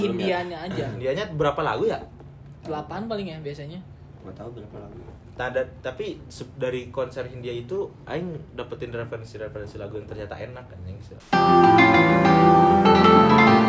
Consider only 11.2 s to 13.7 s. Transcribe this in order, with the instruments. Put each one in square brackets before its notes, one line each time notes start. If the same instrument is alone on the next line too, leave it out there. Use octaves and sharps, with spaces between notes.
[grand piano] F2 [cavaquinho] G4
[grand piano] F3
[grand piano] A2 [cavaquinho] G4
[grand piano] C#4 [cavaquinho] F4
[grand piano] E2 [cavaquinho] F4
[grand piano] G3
[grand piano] E2 [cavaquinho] G4
[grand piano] F3
F2
G3
[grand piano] F2 [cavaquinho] A4
[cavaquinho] G4
[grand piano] A3 [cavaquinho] A4
[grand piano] C#3
[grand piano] A3 [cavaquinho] E4
[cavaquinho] F4
[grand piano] A#2 [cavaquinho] G4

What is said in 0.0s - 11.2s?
Hindianya aja Indianya berapa lagu ya? delapan paling ya biasanya Enggak tahu berapa lama. Nah, da- tapi dari konser Hindia itu aing dapetin referensi-referensi lagu yang ternyata enak kan yang